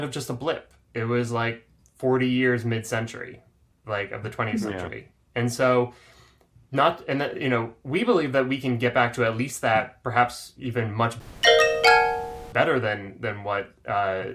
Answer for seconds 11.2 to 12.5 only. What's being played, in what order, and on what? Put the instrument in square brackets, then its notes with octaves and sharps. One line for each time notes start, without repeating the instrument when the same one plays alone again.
[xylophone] A#4 C5 D#5 F5 A#6 F#7
D#6 A#6 E7
A#4 F#5 G#5 A5 F6 G#6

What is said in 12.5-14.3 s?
better than than what uh,